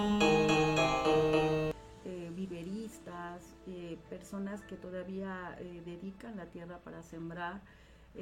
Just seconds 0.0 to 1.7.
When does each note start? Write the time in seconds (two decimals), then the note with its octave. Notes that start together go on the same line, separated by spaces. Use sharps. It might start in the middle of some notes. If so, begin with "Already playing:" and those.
Already playing: G#3
0.21 D#3 G#5
0.49 D#3 G#5
0.77 C3 G#5
1.05 D#3
1.33 D#3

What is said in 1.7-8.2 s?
eh, viveristas, eh, personas que todavía dedican la tierra para sembrar.